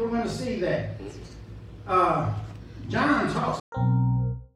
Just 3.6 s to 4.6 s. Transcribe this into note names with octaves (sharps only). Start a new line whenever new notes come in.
B1 C4 A#4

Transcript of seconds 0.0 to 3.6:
we're going to see that. Uh, John talks